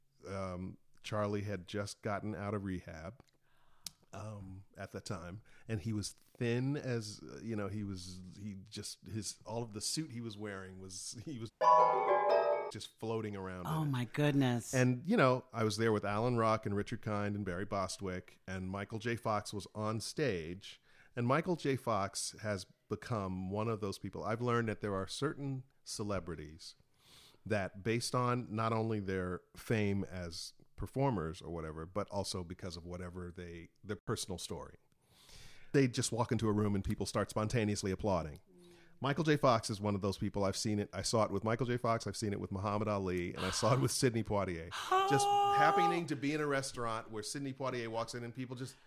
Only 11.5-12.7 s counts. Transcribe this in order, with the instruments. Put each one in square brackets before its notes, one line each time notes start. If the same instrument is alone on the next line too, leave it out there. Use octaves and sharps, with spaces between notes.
[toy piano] C5 D#5 G#5 A5 B5 C#6
A4 B4 G5 A5
G4 G#4
F#4 G4 D5 G#5
A4 A#4 D5 E5 A5 A#5
G#4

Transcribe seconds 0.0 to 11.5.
um, Charlie had just gotten out of rehab um, at the time, and he was thin as you know. He was he just his all of the suit he was wearing was he was